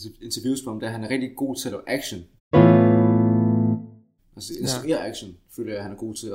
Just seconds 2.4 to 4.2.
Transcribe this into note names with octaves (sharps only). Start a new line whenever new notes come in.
A2 E3 B3 F4 B4 C#5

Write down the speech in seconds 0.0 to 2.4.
interviews med ham, det er, at han er rigtig god til at lave action.